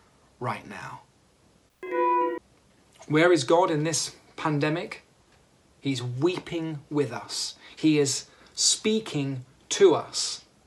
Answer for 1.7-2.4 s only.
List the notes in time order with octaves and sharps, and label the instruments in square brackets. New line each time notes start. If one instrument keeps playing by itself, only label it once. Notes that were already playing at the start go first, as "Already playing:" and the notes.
[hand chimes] F#4
[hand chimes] F4 [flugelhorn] B4
[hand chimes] E4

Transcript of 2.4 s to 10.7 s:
Where is God in this pandemic? He's weeping with us, He is speaking to us.